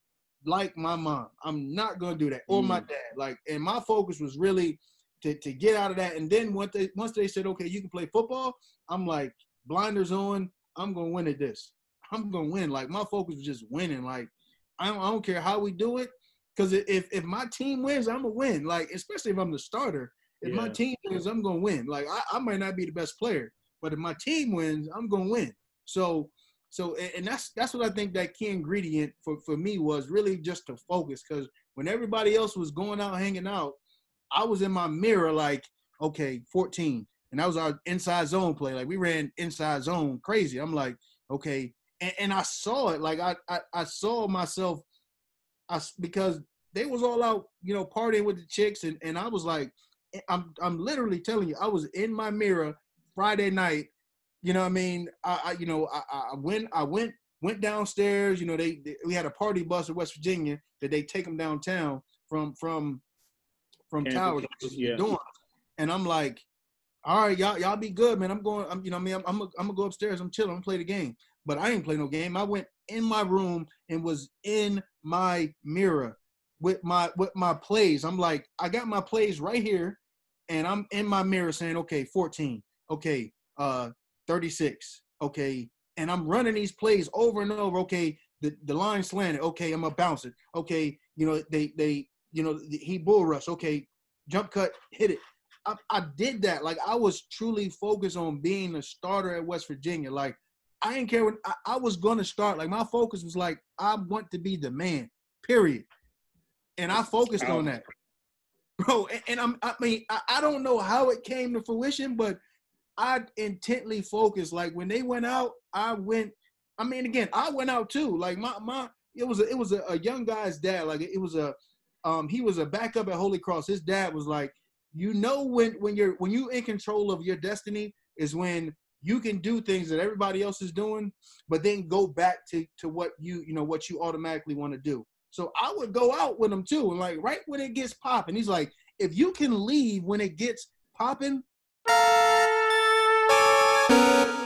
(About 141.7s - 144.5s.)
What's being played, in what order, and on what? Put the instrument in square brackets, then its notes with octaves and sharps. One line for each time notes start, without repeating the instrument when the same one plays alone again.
[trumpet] A4 [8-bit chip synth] F5 A#5
[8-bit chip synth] A6
C#5 G#5 D6
B3 C#4 A#4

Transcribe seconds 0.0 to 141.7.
like my mom. I'm not gonna do that, or mm. my dad. Like, and my focus was really to, to get out of that. And then once they once they said, okay, you can play football, I'm like, blinders on. I'm gonna win at this. I'm gonna win. Like my focus was just winning. Like I don't, I don't care how we do it, because if if my team wins, I'm gonna win. Like especially if I'm the starter. If yeah. my team wins, I'm gonna win. Like I, I might not be the best player, but if my team wins, I'm gonna win. So so and that's that's what I think that key ingredient for, for me was really just to focus because when everybody else was going out hanging out, I was in my mirror like, okay, 14. And that was our inside zone play. Like we ran inside zone crazy. I'm like, okay. And, and I saw it. Like I, I, I saw myself I, because they was all out, you know, partying with the chicks. And, and I was like, eh, I'm, I'm literally telling you, I was in my mirror Friday night you know what I mean? I, I you know, I, I went I went went downstairs. You know, they, they, we had a party bus in West Virginia that they take them downtown from from from Towers, yeah. And I'm like, all right, y'all y'all be good, man. I'm going. I'm you know I mean I'm I'm, I'm gonna go upstairs. I'm chilling. I'm play the game. But I ain't play no game. I went in my room and was in my mirror with my with my plays. I'm like, I got my plays right here, and I'm in my mirror saying, okay, 14. Okay, uh, 36. Okay. And I'm running these plays over and over. Okay. The, the line slanted. Okay. I'm to bounce it. Okay. You know, they, they, you know, he bull rush. Okay. Jump cut, hit it. I, I did that. Like I was truly focused on being a starter at West Virginia. Like I didn't care when I, I was gonna start. Like my focus was like, I want to be the man, period. And I focused on that. Bro, and, and I'm I mean, I, I don't know how it came to fruition, but I intently focused. Like when they went out, I went. I mean, again, I went out too. Like my my, it was a, it was a, a young guy's dad. Like it was a, um, he was a backup at Holy Cross. His dad was like, you know, when when you're when you in control of your destiny is when you can do things that everybody else is doing, but then go back to to what you you know what you automatically want to do. So I would go out with him too, and like right when it gets popping, he's like, if you can leave when it gets popping,